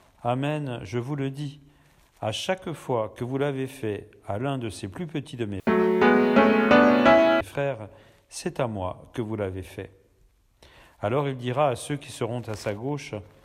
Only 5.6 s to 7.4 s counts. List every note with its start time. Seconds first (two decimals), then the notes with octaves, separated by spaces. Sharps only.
5.67 F#3 A3
6.01 G#3 B3
6.36 A3 C#4
6.71 B3 D4
7.05 C#4 E4